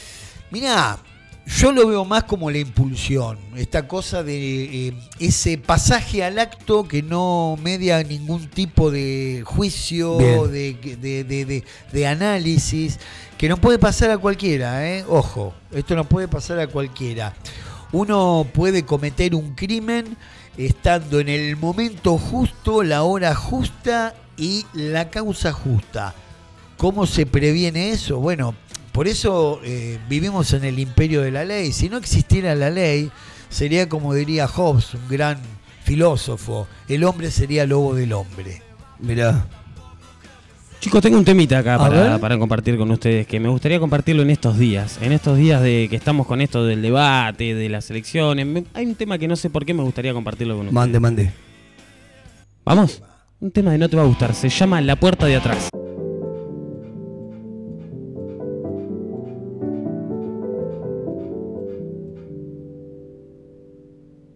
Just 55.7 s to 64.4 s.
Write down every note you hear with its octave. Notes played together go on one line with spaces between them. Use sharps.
F#2 A4 C5
E3 A3 G4 B4
E2 A4 C5
D3 F#3 A3
A2
E3 G3
A2
F#3 A3
E2
C3 G3
G2 A4 C5
D3 A3 G4 B4
G2 E4 G4
F#3 A3
B2
G3
A2 D4 F#4
E3 G3 E4 G4
A2 F#4 A4
F#4 A4
G3
G4 B4
B4
E2 A4 C5
C3 G3 G4 B4
F#2 E4 G4
F#3 A3 F#4 A4
G2 G4 B4
E3 G3
E2
D3 G3